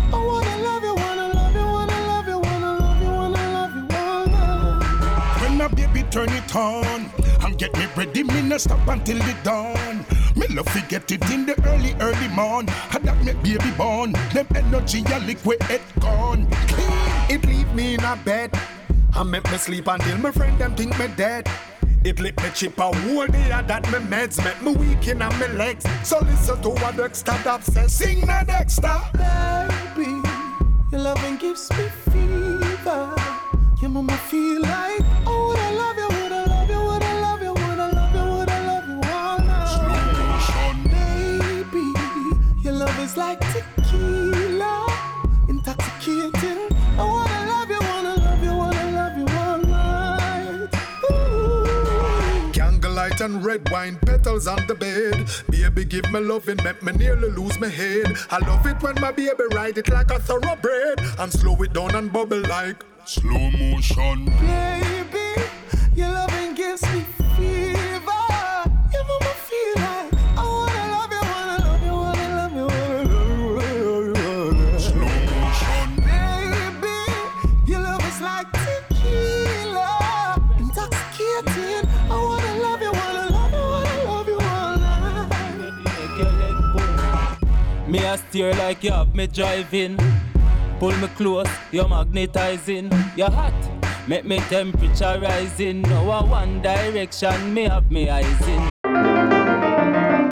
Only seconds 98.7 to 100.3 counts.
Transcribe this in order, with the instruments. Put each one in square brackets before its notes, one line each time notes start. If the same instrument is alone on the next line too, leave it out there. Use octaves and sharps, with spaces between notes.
[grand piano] C4 [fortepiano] G4
[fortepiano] F4
[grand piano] A2 [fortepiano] G4
[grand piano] C4 [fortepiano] F4
[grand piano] G3 [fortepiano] G4
[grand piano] A#3 [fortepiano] F4
[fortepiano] D#4 [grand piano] A4
[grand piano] F3 [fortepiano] D4
[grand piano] F3 [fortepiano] D#4
[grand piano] C4 [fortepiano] D4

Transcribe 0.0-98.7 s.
I wanna love you, wanna love you, wanna love you, wanna love you, wanna love you night. When my baby turn it on and get me ready, me no stop until the dawn. Me love to get it in the early, early morn. Had that me baby born. Them energy a liquid it gone. It leave me in a bed. I make me sleep until my friend them think me dead. It me chip a whole day that me meds make me weak in my legs. So listen to what Dexta Daps says. Sing na Dexta. Baby, your loving gives me fever. Your mama feel like, oh, would I love you, would I love you, would I love you, would I love you, would I love you all night. Baby, your love is like and red wine petals on the bed. Baby, give me loving, make me nearly lose my head. I love it when my baby ride it like a thoroughbred and slow it down and bubble like slow motion. Baby, your loving gives me fever. A steer like you have me driving. Pull me close, you're magnetizing. You're hot, make me temperature rising. Now I one direction, me have me eyes in.